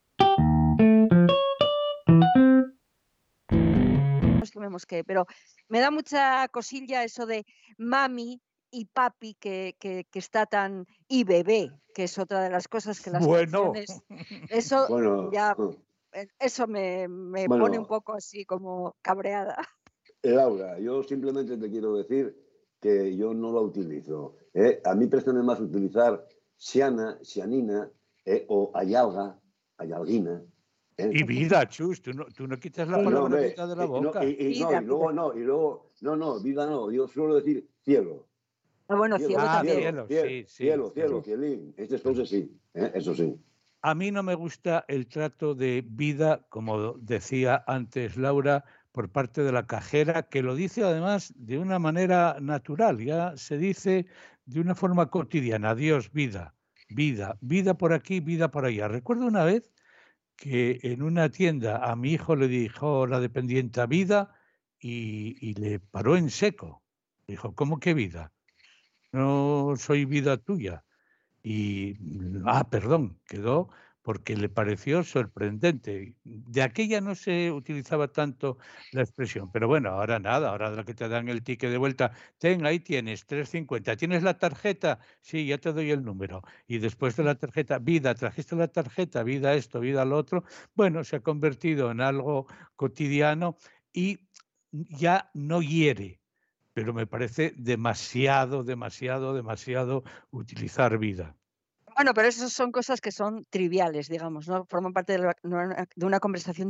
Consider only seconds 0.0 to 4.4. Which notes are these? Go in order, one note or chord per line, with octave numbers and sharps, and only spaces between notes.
G4
D#2
A3
F3
C#5
D5
E3
F#5
C4
G1 D2 E3
E1 G2 G3 B3
C#3
B1 E2 A2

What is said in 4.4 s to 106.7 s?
es que me mosquee, pero me da mucha cosilla eso de mami y papi que, que, está tan... y bebé, que es otra de las cosas que las bueno. Eso ya... Eh, eso me, me pone un poco así como cabreada. Laura, yo simplemente te quiero decir que yo no la utilizo. ¿eh? A mí préstame más utilizar Siana, Sianina eh, o Ayalga, Ayalguina. ¿eh? Y vida, Chus, tú no, tú no quitas la palabra de la boca. y, y, no, y luego no, y luego, no, no, vida no, yo suelo decir cielo. Ah, bueno, cielo, ah, cielo, cielo, sí, sí, cielo, cielo, cielín. Estas cosas sí, eso sí. A mí no me gusta el trato de vida, como decía antes Laura, por parte de la cajera, que lo dice además de una manera natural, ya se dice de una forma cotidiana, Dios, vida, vida, vida por aquí, vida por allá. Recuerdo una vez que en una tienda a mi hijo le dijo la dependiente vida y, le paró en seco. Dijo, ¿cómo que vida? No soy vida tuya. Y, ah, perdón, quedó porque le pareció sorprendente. De aquella no se utilizaba tanto la expresión, pero bueno, ahora nada, ahora la que te dan el ticket de vuelta, ten, ahí tienes, 350, ¿tienes la tarjeta? Sí, ya te doy el número. Y después de la tarjeta, vida, trajiste la tarjeta, vida esto, vida lo otro, bueno, se ha convertido en algo cotidiano y ya no hiere, pero me parece demasiado, demasiado, demasiado utilizar vida. Bueno, pero esas son cosas que son triviales, digamos, no forman parte de, una conversación